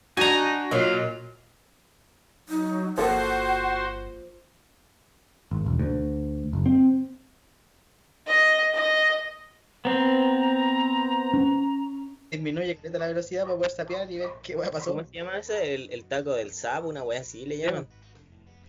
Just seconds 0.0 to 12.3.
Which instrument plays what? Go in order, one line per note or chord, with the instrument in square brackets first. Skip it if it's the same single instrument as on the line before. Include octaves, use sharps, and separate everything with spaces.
[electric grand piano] D4 F#4 [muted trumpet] D#4 [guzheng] G#5 A#5
[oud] A#2 F#3 [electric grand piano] D#5 [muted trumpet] F5
[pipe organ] F#3 [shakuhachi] D#4
[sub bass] G1 [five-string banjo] F3 A#3 A4 [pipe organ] F#4 C5 [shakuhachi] F#5
[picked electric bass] G#1
E1
D2
F#1
C4
[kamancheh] D#5
D#5
[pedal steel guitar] B3 C4 [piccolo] A#5
[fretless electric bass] C#4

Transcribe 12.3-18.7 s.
disminuye la velocidad para poder sapear y ver qué hueá pasó. ¿Cómo se llama eso? El, el taco del sapo, una wea así le llaman.